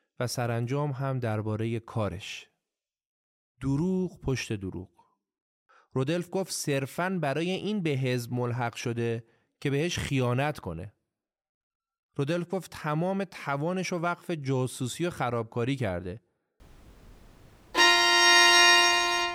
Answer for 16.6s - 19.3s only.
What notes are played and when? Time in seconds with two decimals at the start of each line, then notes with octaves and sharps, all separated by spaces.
17.75 F4 A#5